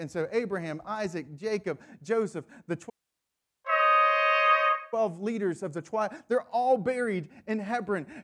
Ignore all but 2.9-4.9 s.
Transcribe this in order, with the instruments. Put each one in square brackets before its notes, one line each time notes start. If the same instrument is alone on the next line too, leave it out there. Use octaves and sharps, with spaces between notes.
[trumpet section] C5 C#5 D#5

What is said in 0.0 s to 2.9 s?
And so Abraham, Isaac, Jacob, Joseph, the